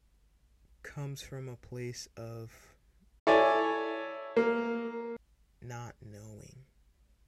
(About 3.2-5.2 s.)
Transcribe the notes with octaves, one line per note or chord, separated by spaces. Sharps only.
E4 A4 C#5 D5 G#5
A#3